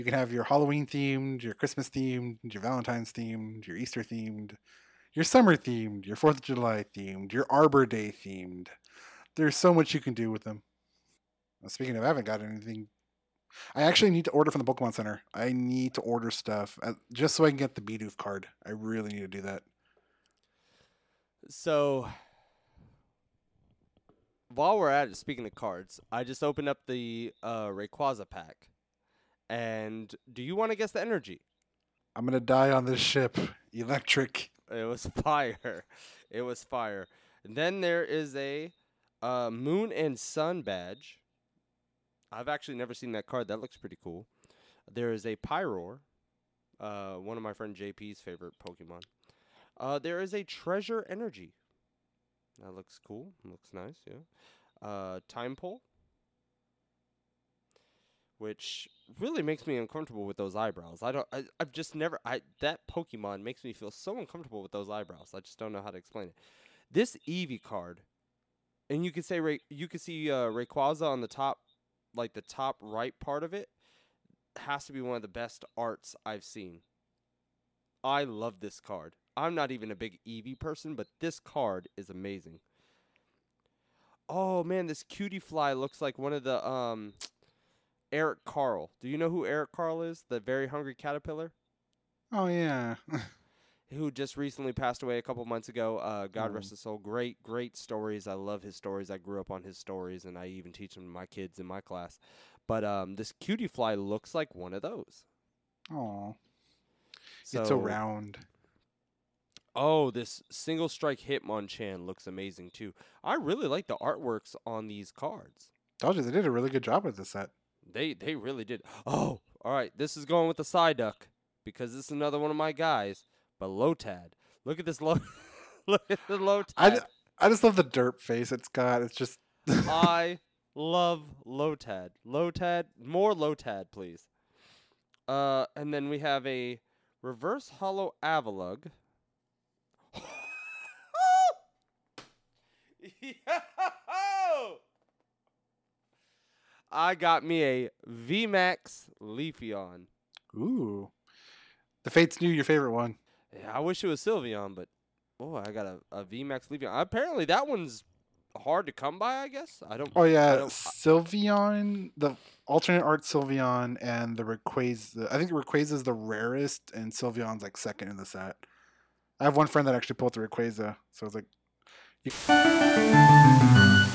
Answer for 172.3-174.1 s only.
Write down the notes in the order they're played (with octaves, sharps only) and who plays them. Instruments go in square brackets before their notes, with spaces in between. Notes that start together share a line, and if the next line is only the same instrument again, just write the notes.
[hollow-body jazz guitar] D4 [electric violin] F#5
[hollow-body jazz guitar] E4
[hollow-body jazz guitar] D4 [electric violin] G5
[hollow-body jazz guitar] A3
[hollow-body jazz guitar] D3 [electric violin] A5
[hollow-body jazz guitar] D3
C3
B2
[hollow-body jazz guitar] G2 [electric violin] F#6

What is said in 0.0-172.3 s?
can have your Halloween themed, your Christmas themed, your Valentine's themed, your Easter themed, your summer themed, your Fourth of July themed, your Arbor Day themed. There's so much you can do with them. Well, speaking of, I haven't got anything. I actually need to order from the Pokemon Center. I need to order stuff uh, just so I can get the Bidoof card. I really need to do that. So, while we're at it, speaking of cards, I just opened up the uh, Rayquaza pack and do you want to guess the energy? I'm gonna die on this ship. Electric. It was fire. It was fire. And then there is a uh, Moon and Sun badge. I've actually never seen that card. That looks pretty cool. There is a Pyroar, uh, one of my friend JP's favorite Pokemon. Uh, there is a Treasure Energy. That looks cool. Looks nice. Yeah. Uh, Tympole which really makes me uncomfortable with those eyebrows. I don't. I, I've just never. I that Pokemon makes me feel so uncomfortable with those eyebrows. I just don't know how to explain it. This Eevee card, and you can say Ray, you can see uh, Rayquaza on the top, like the top right part of it, has to be one of the best arts I've seen. I love this card. I'm not even a big Eevee person, but this card is amazing. Oh man, this Cutiefly looks like one of the um Eric Carle. Do you know who Eric Carle is? The very hungry caterpillar Oh yeah. who just recently passed away a couple months ago. Uh, God Oh. rest his soul. Great, great stories. I love his stories. I grew up on his stories, and I even teach them to my kids in my class. But um, this Cutiefly looks like one of those. Oh, So, it's so round. Oh, this single strike Hitmonchan looks amazing too. I really like the artworks on these cards. Told you they did a really good job with this set. They they really did. Oh, all right. This is going with the Psyduck because this is another one of my guys. But Lotad, look at this low. look at the Lotad. I, I just love the derp face it's got. It's just I love Lotad. Lotad, more Lotad, please. Uh, and then we have a reverse holo Avalugg. Yo! I got me a VMAX Leafeon. ooh. The Fates knew your favorite one. Yeah, I wish it was Sylveon, but oh, I got a, a VMAX Leafeon. Apparently, that one's hard to come by. I guess I don't. Oh yeah, don't- Sylveon, the alternate art Sylveon, and the Rayquaza. I think Rayquaza is the rarest, and Sylveon's like second in the set. I have one friend that actually pulled the Rayquaza, so I was like, you